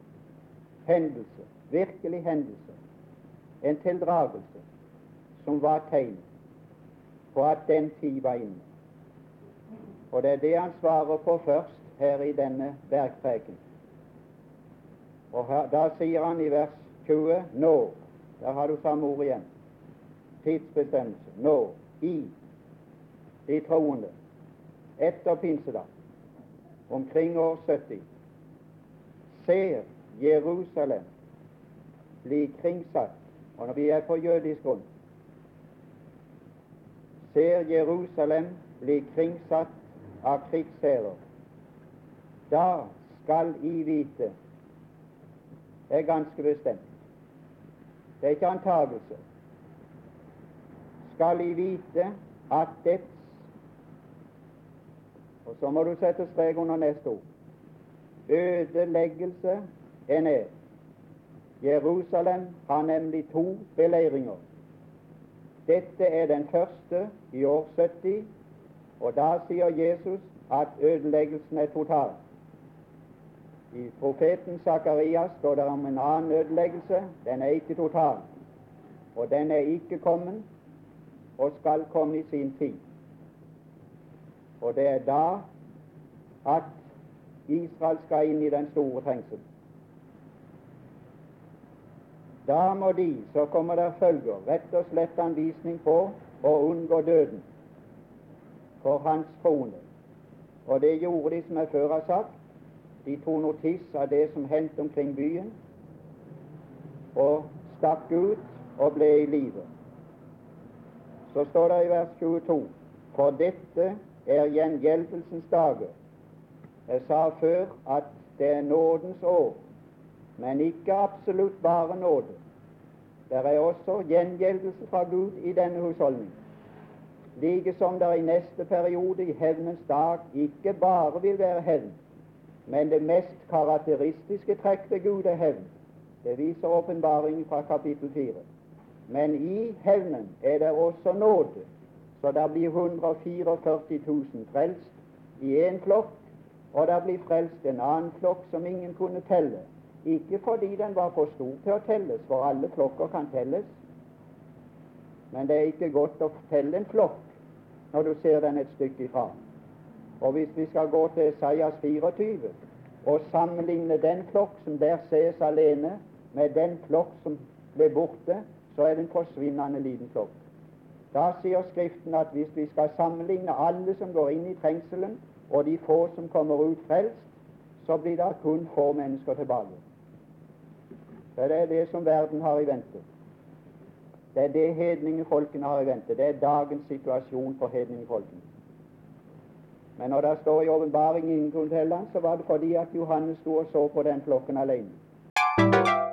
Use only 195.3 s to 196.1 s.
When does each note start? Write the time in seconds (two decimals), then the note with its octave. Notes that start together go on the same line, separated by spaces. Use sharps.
195.36 F#5 G#5 A5 C6 D6 D7
195.58 A2 G3 E4 E5 D6
195.72 F4 G4 A#4 B4 C#5 F#5
195.85 E5 F5 G5 D6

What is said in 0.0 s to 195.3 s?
Hendelse, virkelig hendelse. En tildragelse som var tegn på at den tid var inne. Og det er det han svarer på først her i denne bergpreken. Og her, Da sier han i vers 20 nå. Der har du samme ord igjen. Tidsbestemmelse. Nå. I. De troende. Etter pinsedag omkring år 70 ser Jerusalem bli kringsatt, og når vi er på jødisk grunn, ser Jerusalem bli kringsatt av krigsherrer, da skal I vite Det er ganske bestemt. Det er ikke antagelse. Skal I vite at dets og så må du sette strek under neste ord. Ødeleggelse er ned. Jerusalem har nemlig to beleiringer. Dette er den første i år 70, og da sier Jesus at ødeleggelsen er total. I profeten Sakarias står det om en annen ødeleggelse. Den er ikke total. Og den er ikke kommet, og skal komme i sin tid. Og det er da at Israel skal inn i den store trengsel. Da må de, så kommer der følger, rett og slett anvisning på å unngå døden for hans trone. Og det gjorde de, som jeg før har sagt. De tok notis av det som hendte omkring byen, og stakk ut og ble i live. Så står det i vers 22 For dette er gjengjeldelsens dager. Jeg sa før at det er nådens år, men ikke absolutt bare nåde. Det er også gjengjeldelse fra Gud i denne husholdning. Like som det i neste periode, i hevnens dag, ikke bare vil være hevn, men det mest karakteristiske trekk ved Gud er hevn. Det viser åpenbaringen fra kapittel 4. Men i hevnen er det også nåde, så det blir 144 000 frelst i én flokk, og det blir frelst en annen flokk som ingen kunne telle. Ikke fordi den var for stor til å telles, for alle flokker kan telles. Men det er ikke godt å telle en flokk når du ser den et stykke ifra. Og hvis vi skal gå til Esaias 24 og sammenligne den flokk som der ses alene, med den flokk som ble borte, så er det en forsvinnende liten flokk. Da sier Skriften at hvis vi skal sammenligne alle som går inn i trengselen, og de få som kommer ut frelst, så blir det kun få mennesker tilbake. Det er det som verden har i vente. Det er det hedningfolkene har i vente. Det er dagens situasjon for hedningfolkene. Men når det står i åpenbaringen ingen kunne telle så var det fordi at Johannes sto og så på den flokken alene.